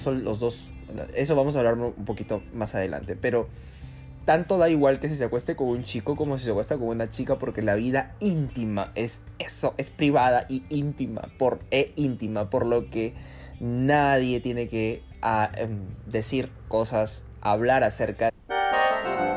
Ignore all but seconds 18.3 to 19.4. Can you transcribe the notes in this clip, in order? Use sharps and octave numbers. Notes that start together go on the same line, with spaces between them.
G4 A#4 D5 F#5 G6
C5 D5 D#5 G5 A#5 C#6
A4 E5 A#5
C3 G3 F4 C5 F#5 E6
G2 F3 F#5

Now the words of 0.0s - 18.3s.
son los dos eso vamos a hablar un poquito más adelante. Pero tanto da igual que si se acueste con un chico como si se acuesta con una chica porque la vida íntima es eso, es privada y íntima, por e íntima, por lo que nadie tiene que ah, em, decir cosas, hablar acerca